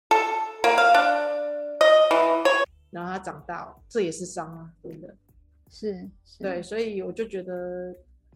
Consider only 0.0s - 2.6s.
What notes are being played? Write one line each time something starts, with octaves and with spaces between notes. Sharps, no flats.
A4
A#3
F5
D4
D#5
E3
C#5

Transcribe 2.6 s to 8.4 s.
然后他长大，这也是伤啊，真的。是，是，对，所以我就觉得，